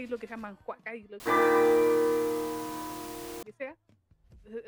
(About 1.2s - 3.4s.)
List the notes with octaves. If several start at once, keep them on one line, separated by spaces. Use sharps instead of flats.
A#2 D#3 B5 D6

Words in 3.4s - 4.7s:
que sea, eh,